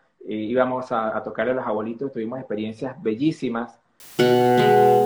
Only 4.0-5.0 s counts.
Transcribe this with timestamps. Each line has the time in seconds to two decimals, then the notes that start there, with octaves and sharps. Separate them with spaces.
4.19 B2 F#5
4.57 G#3 B3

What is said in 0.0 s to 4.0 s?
íbamos a, a tocarle a los abuelitos, tuvimos experiencias bellísimas.